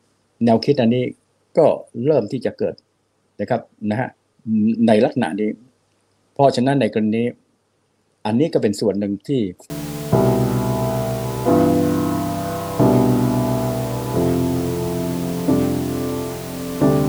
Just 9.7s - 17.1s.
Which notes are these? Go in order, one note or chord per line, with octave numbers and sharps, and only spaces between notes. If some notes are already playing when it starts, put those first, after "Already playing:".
Already playing: D2 E3
C2 B2 G3
G2 E3 B3 F4
C2 B2 G3 B3 D4
F2 C3 F3
F2 C3 G3 D4 F4
D2 C3 G3 D4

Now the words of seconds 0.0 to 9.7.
แนวคิดอันนี้ก็เริ่มที่จะเกิดนะครับนะฮะในลักษณะนี้เพราะฉะนั้นในกรณีอันนี้ก็เป็นส่วนหนึ่งที่